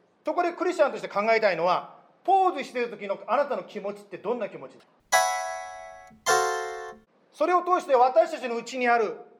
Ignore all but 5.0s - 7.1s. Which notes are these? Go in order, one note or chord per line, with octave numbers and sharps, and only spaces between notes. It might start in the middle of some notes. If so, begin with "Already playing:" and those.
C#5 E5 F#5 G#5 B5
F#4 A4 C5 F5 A5 C6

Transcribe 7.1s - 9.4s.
それを通して私たちのうちにある